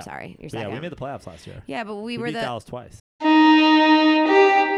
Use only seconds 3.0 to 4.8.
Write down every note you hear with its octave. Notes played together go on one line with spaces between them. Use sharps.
D#4
G4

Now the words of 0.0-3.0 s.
I'm sorry, you're But second. Yeah, we made the playoffs last year. Yeah, but we, We, were beat the Dallas twice.